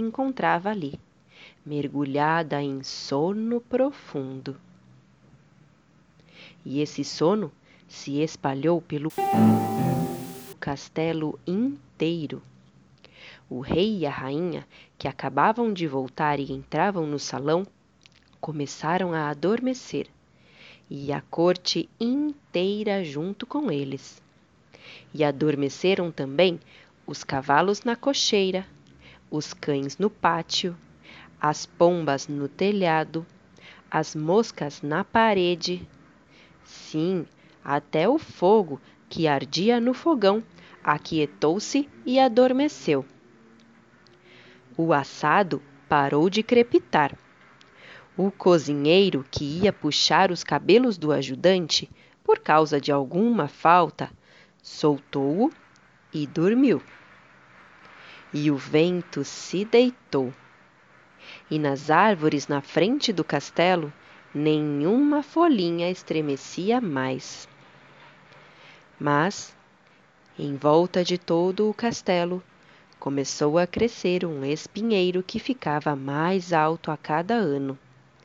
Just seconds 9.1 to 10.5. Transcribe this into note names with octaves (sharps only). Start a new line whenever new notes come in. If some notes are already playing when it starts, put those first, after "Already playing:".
G4
A2 F3 A3 D4
E2 C3 F3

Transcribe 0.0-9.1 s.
encontrava ali, mergulhada em sono profundo. E esse sono se espalhou pelo